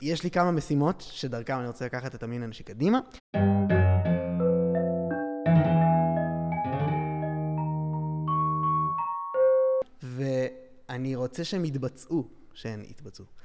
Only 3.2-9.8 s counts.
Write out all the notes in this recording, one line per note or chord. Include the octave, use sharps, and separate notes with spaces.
G2 G3 D#5
F#2 F#3 D#5
F2 F3 D#5
B4
E5
D4
E3 E5
D#3
E2 E3
E5
D#5
G#5
C3
C#3
D3
D#2 D#3 G#5
D#5
A#5
A#5
C#6
C#6
A#5
C5